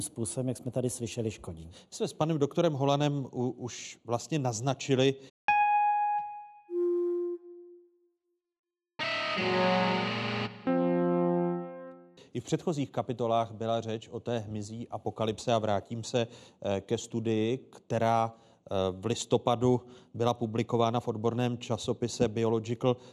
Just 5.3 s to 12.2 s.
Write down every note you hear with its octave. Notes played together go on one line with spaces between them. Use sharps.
G#5
F4
D#4 E5
A#2 F#3 G#3
F3 C4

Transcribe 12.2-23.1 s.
i v předchozích kapitolách byla řeč o té hmyzí apokalypse a vrátím se eh, ke studii, která v listopadu byla publikována v odborném časopise Biological